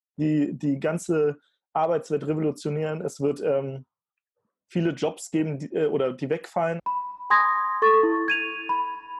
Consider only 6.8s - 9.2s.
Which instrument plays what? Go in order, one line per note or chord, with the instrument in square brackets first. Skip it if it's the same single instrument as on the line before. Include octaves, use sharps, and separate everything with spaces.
[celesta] B5
G#5 C6 D#6 G#6 A#6
A4 C#6 A6
E4
G#6 D#7 F7
B5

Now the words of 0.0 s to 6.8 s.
die, die ganze Arbeitswelt revolutionieren. Es wird ähm, viele Jobs geben die, äh, oder die wegfallen.